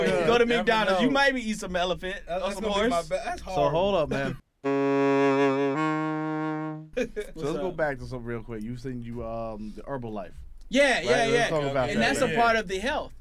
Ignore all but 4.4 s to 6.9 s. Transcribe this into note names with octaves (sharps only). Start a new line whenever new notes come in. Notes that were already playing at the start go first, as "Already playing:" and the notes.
C#3
D#3